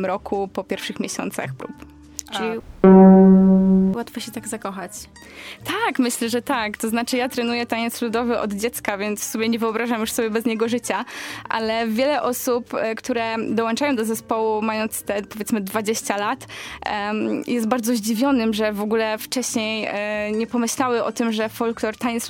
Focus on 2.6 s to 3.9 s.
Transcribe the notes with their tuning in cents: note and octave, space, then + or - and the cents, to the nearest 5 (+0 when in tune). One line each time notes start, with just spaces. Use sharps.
F#3 +45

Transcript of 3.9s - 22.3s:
łatwo się tak zakochać. Tak, myślę, że tak. To znaczy ja trenuję taniec ludowy od dziecka, więc w sobie nie wyobrażam już sobie bez niego życia, ale wiele osób, e, które dołączają do zespołu mając te powiedzmy 20 lat, jest bardzo zdziwionym, że w ogóle wcześniej e, nie pomyślały o tym, że folklor, taniec